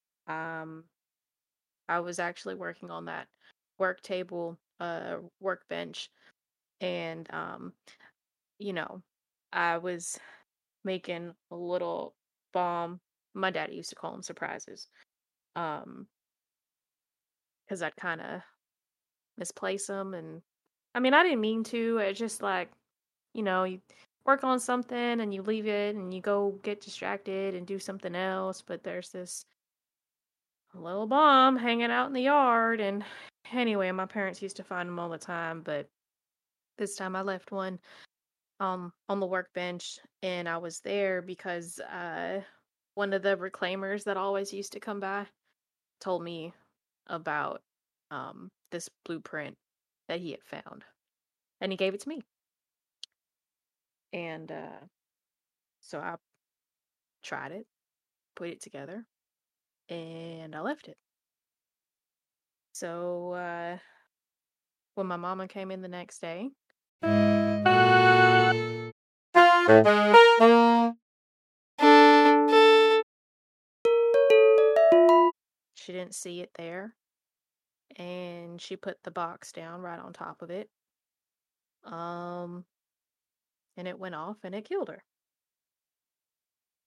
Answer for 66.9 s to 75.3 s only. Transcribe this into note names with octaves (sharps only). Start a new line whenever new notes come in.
G#2 E4 D#5
A#2 F#4 A4 F#5
F4
A2
G#3
A#4
A#3
D4 A4
A4
A#4
C#5
A4
D5
E5
F4
B5